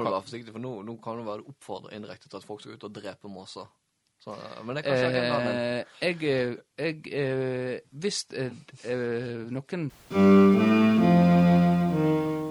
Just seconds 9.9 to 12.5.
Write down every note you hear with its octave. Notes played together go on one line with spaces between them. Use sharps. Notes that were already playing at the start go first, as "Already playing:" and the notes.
G2 G3
A2 A3
F2 F3
D#3